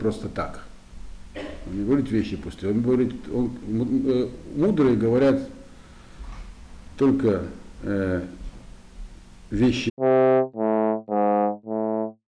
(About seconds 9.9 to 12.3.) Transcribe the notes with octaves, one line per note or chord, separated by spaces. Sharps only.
C3
A2
G#2
A2